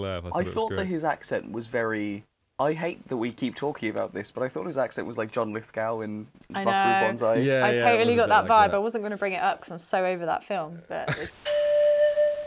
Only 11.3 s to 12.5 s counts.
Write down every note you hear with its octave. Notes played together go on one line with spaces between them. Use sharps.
D5